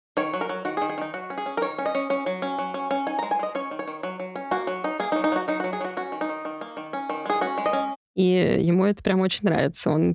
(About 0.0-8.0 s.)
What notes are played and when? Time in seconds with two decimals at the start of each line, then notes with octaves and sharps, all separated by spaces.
0.17 D#3 C#5
0.33 F#3
0.41 A#4
0.49 F#3
0.65 D#3 F#4
0.77 G#4
0.82 D#3
0.90 G#4
0.98 D#3 D#4
1.14 F#3 F#4
1.30 C#4
1.38 G#4
1.46 C#4
1.57 A#4
1.62 D#3 C#5
1.78 C#4
1.86 D#5
1.95 C#4
2.10 C#4
2.26 F#3
2.42 C#4
2.58 F#3
2.74 C#4
2.91 C#4
3.07 D#4 G#5
3.19 A#5
3.23 G#3
3.31 G#5
3.39 G#3 D#5
3.55 C#4 C#5
3.71 D#3
3.79 C#5
3.87 D#3
4.03 F#3
4.20 F#3
4.36 C#4
4.51 A#3 F#4
4.67 F#3
4.84 D#4
5.00 A#3 G#4
5.12 D#4
5.16 F#3
5.24 D#4
5.32 F#3 F#4
5.48 F#3 D#4
5.60 F#4
5.64 F#3
5.73 G#4
5.81 F#3 F#4
5.97 C#4 F#4
6.12 D#3
6.21 D#4
6.29 D#3
6.45 D#3
6.61 A#3
6.77 D#3
6.93 C#4
7.10 D#3
7.26 G#3 G#4
7.41 C#4 F#4
7.58 G#3
7.66 D#5
7.73 C#4